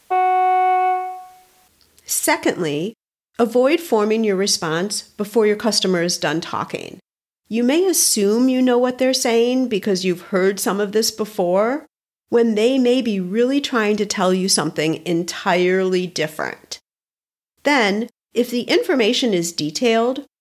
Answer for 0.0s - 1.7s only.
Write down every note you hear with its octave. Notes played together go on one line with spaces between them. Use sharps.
F#4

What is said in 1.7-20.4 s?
Secondly, avoid forming your response before your customer is done talking. You may assume you know what they're saying because you've heard some of this before, when they may be really trying to tell you something entirely different. Then, if the information is detailed,